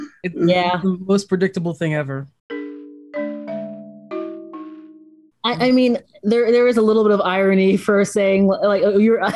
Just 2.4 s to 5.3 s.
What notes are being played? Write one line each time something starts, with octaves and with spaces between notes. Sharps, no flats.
D4 G#4 A#4
A3 D4 D5
D3 G#3 E5
E4 F#4 D#5
D#4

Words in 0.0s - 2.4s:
yeah, the most predictable thing ever.